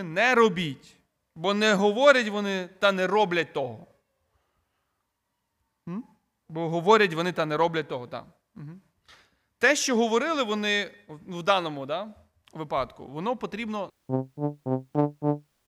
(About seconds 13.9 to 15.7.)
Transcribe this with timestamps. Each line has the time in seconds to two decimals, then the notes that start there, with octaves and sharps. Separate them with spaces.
14.10 C3
14.38 D3
14.66 C3
14.95 D3
15.23 D3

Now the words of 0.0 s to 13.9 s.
не робіть, бо не говорять вони та не роблять того. М? Бо говорять вони та не роблять того. Так. Угу. Те, що говорили вони в даному да, випадку, воно потрібно